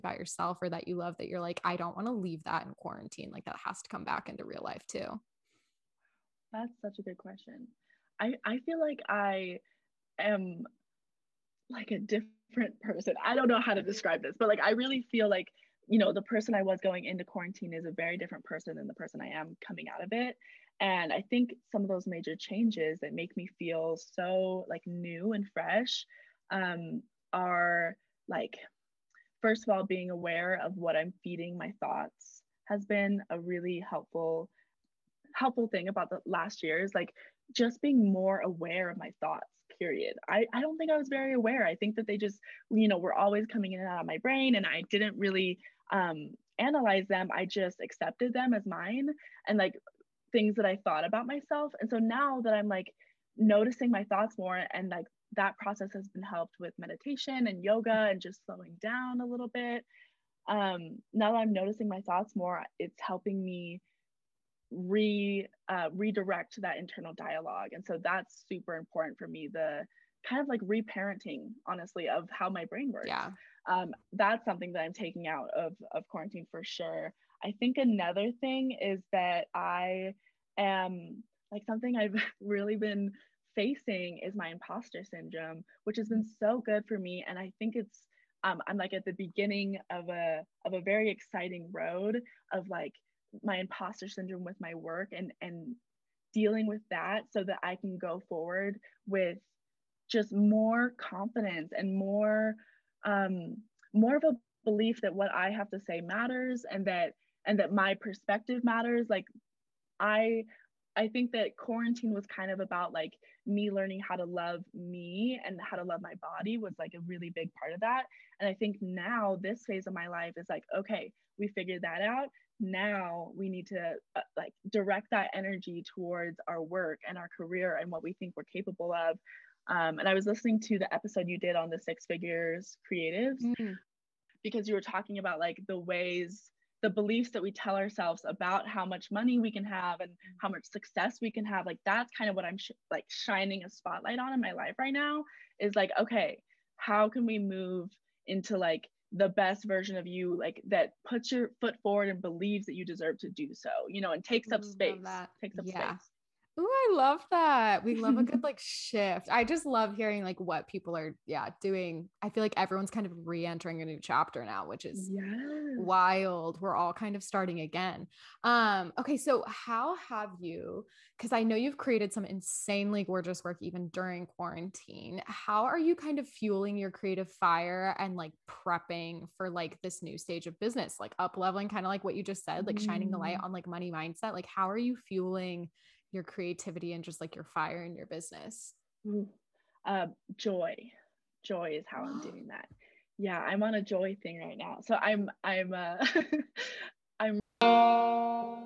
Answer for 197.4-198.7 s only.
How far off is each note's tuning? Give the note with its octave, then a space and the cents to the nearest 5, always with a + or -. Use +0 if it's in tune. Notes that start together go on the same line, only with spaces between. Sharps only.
A#3 +0 F#4 -40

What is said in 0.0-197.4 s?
about yourself or that you love that you're like, I don't want to leave that in quarantine? Like, that has to come back into real life too. That's such a good question. I, I feel like I am like a different person. I don't know how to describe this, but like, I really feel like you know, the person I was going into quarantine is a very different person than the person I am coming out of it. And I think some of those major changes that make me feel so like new and fresh um, are like first of all being aware of what i'm feeding my thoughts has been a really helpful helpful thing about the last year is like just being more aware of my thoughts period I, I don't think i was very aware i think that they just you know were always coming in and out of my brain and i didn't really um, analyze them i just accepted them as mine and like things that i thought about myself. And so now that i'm like noticing my thoughts more and like that process has been helped with meditation and yoga and just slowing down a little bit um, now that i'm noticing my thoughts more it's helping me re uh, redirect that internal dialogue. And so that's super important for me the kind of like reparenting honestly of how my brain works. Yeah. Um, that's something that i'm taking out of of quarantine for sure. I think another thing is that i am like something i've really been facing is my imposter syndrome which has been so good for me. And i think it's um, i'm like at the beginning of a of a very exciting road of like my imposter syndrome with my work and and dealing with that so that I can go forward with just more confidence and more um, more of a belief that what I have to say matters and that and that my perspective matters. Like I I think that quarantine was kind of about like me learning how to love me and how to love my body was like a really big part of that. And I think now this phase of my life is like, okay, we figured that out. Now we need to uh, like direct that energy towards our work and our career and what we think we're capable of um, and i was listening to the episode you did on the six figures creatives mm-hmm. because you were talking about like the ways the beliefs that we tell ourselves about how much money we can have and how much success we can have like that's kind of what i'm sh- like shining a spotlight on in my life right now is like okay how can we move into like the best version of you like that puts your foot forward and believes that you deserve to do so you know and takes up space takes up yeah. space Oh, I love that. We love a good like shift. I just love hearing like what people are yeah, doing. I feel like everyone's kind of re-entering a new chapter now, which is yes. wild. We're all kind of starting again. Um okay, so how have you cuz I know you've created some insanely gorgeous work even during quarantine. How are you kind of fueling your creative fire and like prepping for like this new stage of business, like up leveling kind of like what you just said, like shining the light mm. on like money mindset? Like how are you fueling your creativity and just like your fire in your business? Uh, joy. Joy is how I'm doing that. Yeah, I'm on a joy thing right now. So I'm I'm uh I'm